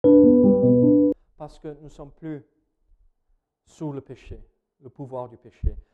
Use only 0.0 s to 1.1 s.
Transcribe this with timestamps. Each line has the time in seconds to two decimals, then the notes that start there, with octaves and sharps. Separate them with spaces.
0.04 D4 B4
0.23 B3
0.44 G3
0.62 B2
0.82 D4